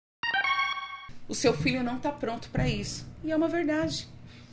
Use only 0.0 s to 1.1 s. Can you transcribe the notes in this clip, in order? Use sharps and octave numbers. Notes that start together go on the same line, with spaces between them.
A#5
G5
C#6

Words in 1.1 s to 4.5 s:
O seu filho não tá pronto para isso. E é uma verdade.